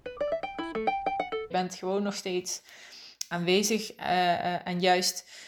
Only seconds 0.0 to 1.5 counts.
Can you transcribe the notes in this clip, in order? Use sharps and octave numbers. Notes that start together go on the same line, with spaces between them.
B4
D5
E5
G5
E4
A3
G5
G5
F#5
A4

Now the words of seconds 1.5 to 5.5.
bent gewoon nog steeds aanwezig uh, en juist